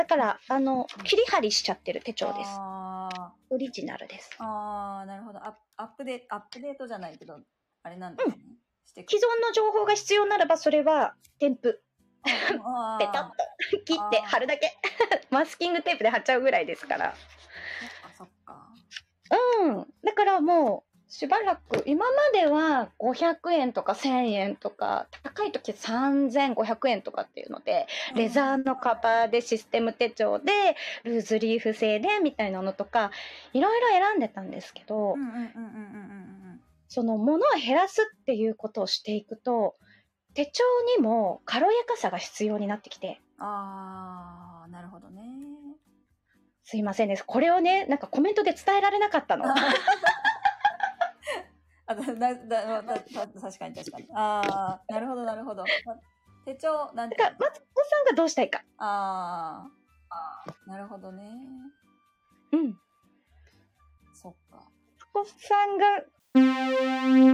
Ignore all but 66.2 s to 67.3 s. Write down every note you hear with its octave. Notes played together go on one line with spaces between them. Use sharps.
C4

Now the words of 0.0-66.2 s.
だから、あの、切り貼りしちゃってる手帳です。オリジナルです。ああ、なるほど。アップアップデアップデートじゃないけど、あれなんですね。して既存の情報が必要ならば、それは添付。ペタッと切って貼るだけ。マスキングテープで貼っちゃうぐらいですから。そっかそっか。うん。だからもう、しばらく、今までは500円とか1000円とか、高い時3500円とかっていうので、レザーのカバーでシステム手帳で、ルーズリーフ製でみたいなのとか、いろいろ選んでたんですけど。その物を減らすっていうことをしていくと、手帳にも軽やかさが必要になってきて、ああ、なるほどね。すいませんです。これをね、なんかコメントで伝えられなかったの。あだだだだだ確かに確かに。ああ、なるほどなるほど。手帳、なんてだから、マツコさんがどうしたいか。ああ、なるほどね。うん。そっか。マツコさんが